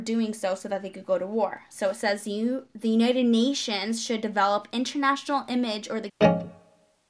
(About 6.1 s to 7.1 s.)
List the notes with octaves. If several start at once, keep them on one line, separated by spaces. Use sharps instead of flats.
G#2 D#3 A#3 C#4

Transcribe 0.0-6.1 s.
doing so so that they could go to war. So it says you the United Nations should develop international image or the